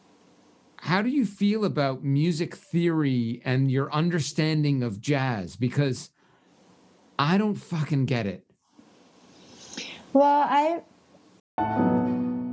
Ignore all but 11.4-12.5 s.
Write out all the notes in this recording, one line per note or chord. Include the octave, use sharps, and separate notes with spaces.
A2 F#5 A5
F#3 B3 D#4
B2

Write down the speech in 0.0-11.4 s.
How do you feel about music theory and your understanding of jazz? Because I don't fucking get it. Well, I